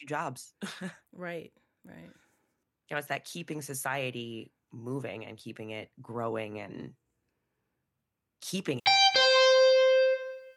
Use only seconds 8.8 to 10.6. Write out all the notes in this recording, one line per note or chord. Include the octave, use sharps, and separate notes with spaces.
G5
C5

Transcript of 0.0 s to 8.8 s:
you jobs. right, right. you know, it's that keeping society moving and keeping it growing and keeping